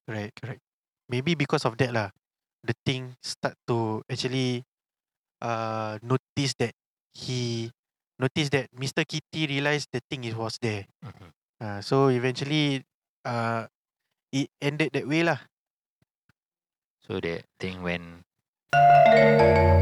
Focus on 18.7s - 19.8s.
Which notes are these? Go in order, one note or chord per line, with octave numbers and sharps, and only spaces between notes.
D3 F5
D3
E5
A3
A#4
C#5
A3
F2 D5
F2 C#5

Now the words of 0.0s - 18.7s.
correct, correct. Maybe because of that lah, the thing start to actually uh notice that he noticed that Mr. Kitty realized the thing it was there. Mhm. Uh, so eventually, uh, it ended that way lah. So that thing went